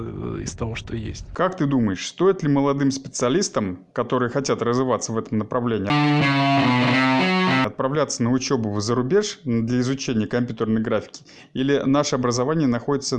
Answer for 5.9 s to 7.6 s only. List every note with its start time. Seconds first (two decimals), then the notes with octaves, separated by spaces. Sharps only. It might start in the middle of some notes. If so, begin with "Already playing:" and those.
Already playing: D3
6.21 C#3
6.57 C3
6.63 B2
6.82 C#3
6.91 C3
7.19 F#3
7.47 C3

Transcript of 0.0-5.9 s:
э, из того, что есть. Как ты думаешь, стоит ли молодым специалистам, которые хотят развиваться в этом направлении,